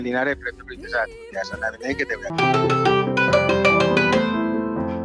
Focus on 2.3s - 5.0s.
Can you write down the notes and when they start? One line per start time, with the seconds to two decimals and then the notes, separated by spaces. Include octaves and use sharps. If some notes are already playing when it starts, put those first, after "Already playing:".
Already playing: E3
2.38 C3 G4
2.54 A4
2.64 C3
2.70 A4
2.85 G3 G4
3.07 C4
3.17 B4
3.28 F2 D5
3.49 G3 C5
3.65 D5
3.70 E3
3.80 C5
3.91 B3
3.97 B4
4.13 A3 C5
4.34 E4
4.54 A3
4.76 F2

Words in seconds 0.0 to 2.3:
Linares, premio Princesa Belén, que te voy a